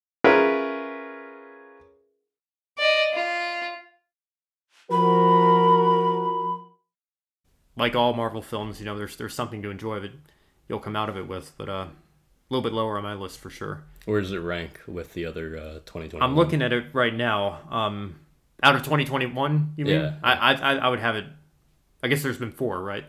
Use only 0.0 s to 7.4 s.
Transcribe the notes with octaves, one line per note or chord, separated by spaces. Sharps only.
C#4 F4 G#4 A#4 B4 E5
D5 D#5
F4
F3 F#4 A#4 B5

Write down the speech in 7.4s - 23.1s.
like all Marvel films, you know, there's there's something to enjoy that you'll come out of it with. But uh, a little bit lower on my list for sure. Where does it rank with the other uh, 2020? I'm looking at it right now. Um, out of 2021, you mean? Yeah. I, I I would have it. I guess there's been four, right?